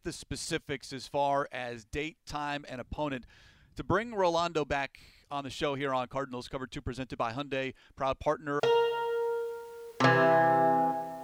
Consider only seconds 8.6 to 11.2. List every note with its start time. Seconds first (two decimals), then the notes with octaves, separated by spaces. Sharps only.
8.63 A#4
10.00 C3 E3